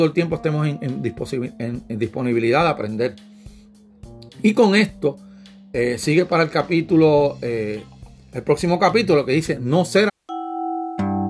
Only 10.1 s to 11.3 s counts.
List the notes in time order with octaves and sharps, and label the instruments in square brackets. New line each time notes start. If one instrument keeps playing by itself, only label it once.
[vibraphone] E4 F#5 G5
[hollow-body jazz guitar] G2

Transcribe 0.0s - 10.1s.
el tiempo estemos en, disponibilidad de aprender. Y con esto eh, sigue para el capítulo, el próximo capítulo que dice no ser